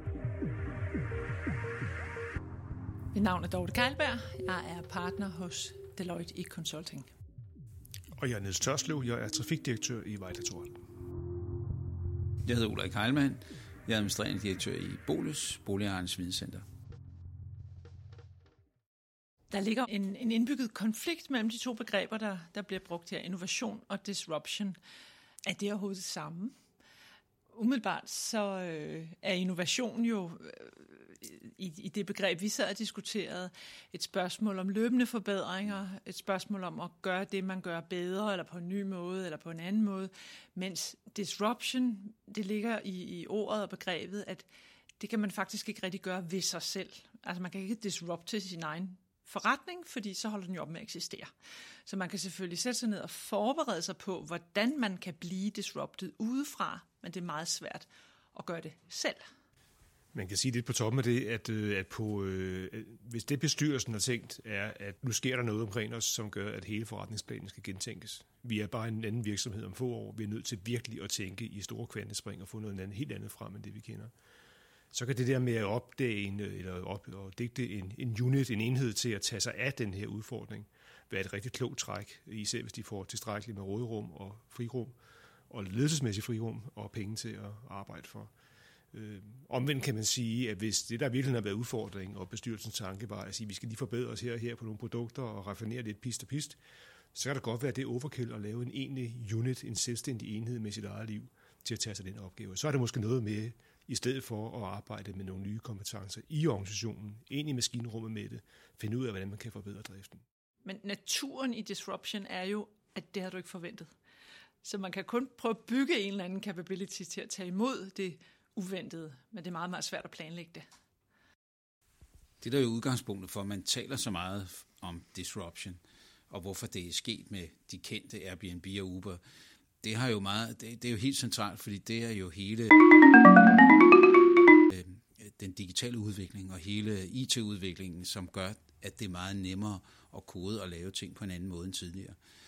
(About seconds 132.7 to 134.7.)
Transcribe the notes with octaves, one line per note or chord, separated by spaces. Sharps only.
D#4
F4
D#4
C#4
A#3
F#3
A3
A#3
C4
D#4
F4
F#4
F#4
F4
F4
D#4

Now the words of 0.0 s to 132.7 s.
Mit navn er Dorte Keilberg. Jeg er partner hos Deloitte i Consulting. Og jeg er Niels Tørslev. Jeg er trafikdirektør i Vejdirektoratet. Jeg hedder Ulrik Heilmann. Jeg er administrerende direktør i Bolus, Boligejernes Videnscenter. Der ligger en, en indbygget konflikt mellem de to begreber, der, der bliver brugt her, innovation og disruption. Er det overhovedet det samme? Umiddelbart så øh, er innovation jo øh, i, i det begreb, vi sad og diskuterede, et spørgsmål om løbende forbedringer, et spørgsmål om at gøre det, man gør bedre, eller på en ny måde, eller på en anden måde, mens disruption, det ligger i, i ordet og begrebet, at det kan man faktisk ikke rigtig gøre ved sig selv. Altså man kan ikke disrupte sin egen forretning, fordi så holder den jo op med at eksistere. Så man kan selvfølgelig sætte sig ned og forberede sig på, hvordan man kan blive disrupted udefra, men det er meget svært at gøre det selv. Man kan sige lidt på toppen af det, at, øh, at på, øh, hvis det bestyrelsen har tænkt, er, at nu sker der noget omkring os, som gør, at hele forretningsplanen skal gentænkes. Vi er bare en anden virksomhed om få år. Vi er nødt til virkelig at tænke i store kvantespring og få noget andet, helt andet frem, end det vi kender. Så kan det der med at opdage en, øh, eller op, og digte en, en unit, en enhed til at tage sig af den her udfordring, være et rigtig klogt træk, især hvis de får tilstrækkeligt med råderum og frirum, og ledelsesmæssigt frirum og penge til at arbejde for. Øh, omvendt kan man sige, at hvis det der virkelig har været udfordring, og bestyrelsens tanke var at sige, at vi skal lige forbedre os her og her på nogle produkter og raffinere lidt pist og pist, så kan det godt være, at det er overkill at lave en egentlig unit, en selvstændig enhed med sit eget liv til at tage sig den opgave. Så er det måske noget med, i stedet for at arbejde med nogle nye kompetencer i organisationen, ind i maskinrummet med det, finde ud af, hvordan man kan forbedre driften. Men naturen i disruption er jo, at det har du ikke forventet. Så man kan kun prøve at bygge en eller anden capability til at tage imod det uventede, men det er meget, meget svært at planlægge det. Det der er jo udgangspunktet for, at man taler så meget om disruption, og hvorfor det er sket med de kendte Airbnb og Uber, det, har jo meget, det, det er jo helt centralt, fordi det er jo hele